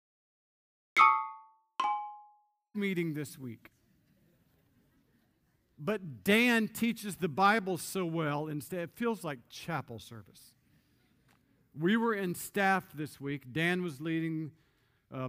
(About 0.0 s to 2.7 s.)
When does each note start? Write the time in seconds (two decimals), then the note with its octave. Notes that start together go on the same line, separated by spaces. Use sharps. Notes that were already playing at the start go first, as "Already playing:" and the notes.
0.97 A5 C#6 D#6 E6 C7 C#7
1.80 G#5 C6